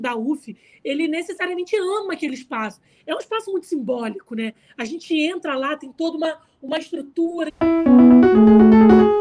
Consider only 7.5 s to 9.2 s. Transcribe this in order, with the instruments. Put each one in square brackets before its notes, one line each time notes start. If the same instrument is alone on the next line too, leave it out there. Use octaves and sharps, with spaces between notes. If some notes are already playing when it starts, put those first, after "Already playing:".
[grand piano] E4
[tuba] B3 [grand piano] C#4
[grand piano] E4
E4
F#4
[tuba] A3 [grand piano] G#4
[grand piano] G#4
F#4
A4
G#4
F#4
G#4